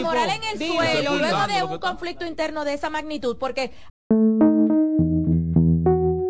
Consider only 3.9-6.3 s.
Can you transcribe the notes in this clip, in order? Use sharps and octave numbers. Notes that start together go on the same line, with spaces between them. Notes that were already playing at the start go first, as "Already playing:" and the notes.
A3
D#4
D#4
E2
E2
E2
F#4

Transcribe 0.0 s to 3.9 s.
moral en el suelo, luego de un conflicto interno de esa magnitud, porque